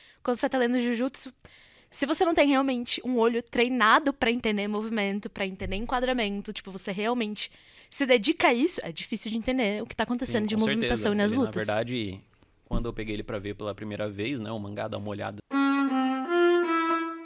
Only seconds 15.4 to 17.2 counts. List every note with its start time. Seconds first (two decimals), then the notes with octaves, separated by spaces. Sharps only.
15.52 C#4
15.90 C4
16.28 F4
16.65 E4